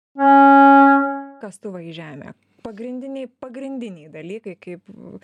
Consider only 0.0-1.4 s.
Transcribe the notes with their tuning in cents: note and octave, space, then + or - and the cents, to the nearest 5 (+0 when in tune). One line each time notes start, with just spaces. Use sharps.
C#4 -5